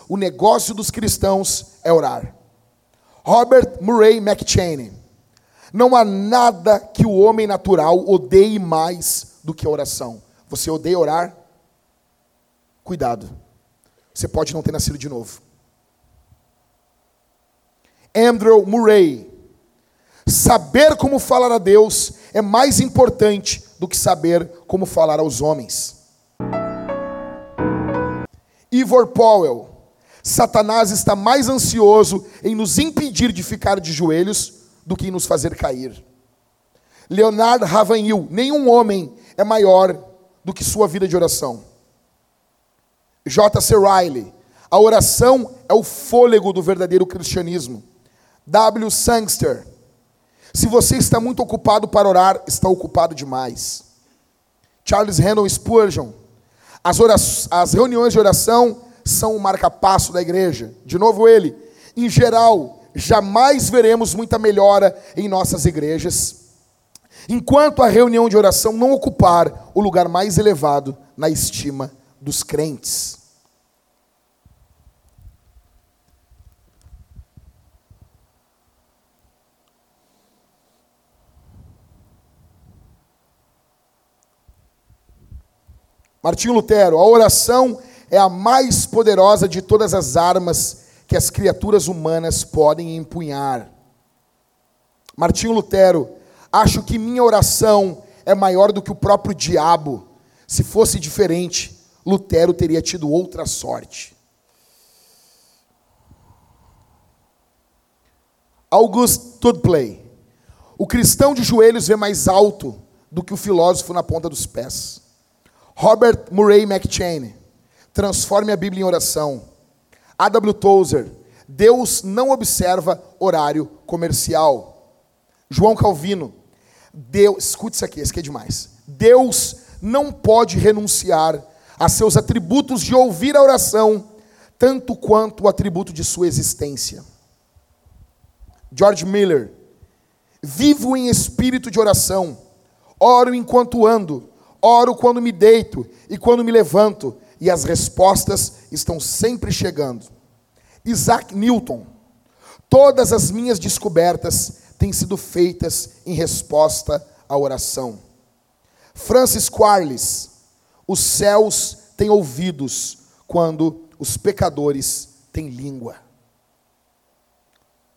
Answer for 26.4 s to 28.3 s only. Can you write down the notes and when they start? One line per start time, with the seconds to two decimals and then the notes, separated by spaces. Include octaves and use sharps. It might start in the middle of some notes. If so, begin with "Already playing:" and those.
Already playing: B1 B2 F#3 A3 C#4
26.53 E5
26.89 C#5
27.58 E1 D#2 D#3 F#3 A3 B4
27.88 C#5
27.94 B4